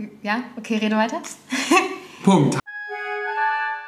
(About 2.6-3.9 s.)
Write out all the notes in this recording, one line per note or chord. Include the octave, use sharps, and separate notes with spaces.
G#5
G#4 F#5
A5 F#6 G#6
D5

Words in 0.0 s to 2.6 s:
ja, okay, rede weiter. Punkt.